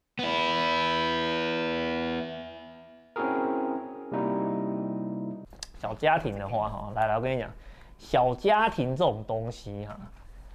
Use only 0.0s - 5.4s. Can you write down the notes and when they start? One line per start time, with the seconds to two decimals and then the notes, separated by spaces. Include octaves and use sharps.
0.19 B3 E4
3.16 C4 C#4 E4 F#4 G#4 A#4
4.12 C3 G3 A#3 D#4 E4 F#4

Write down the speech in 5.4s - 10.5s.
小家庭的话哈，来来，我跟你讲，小家庭这种东西哈，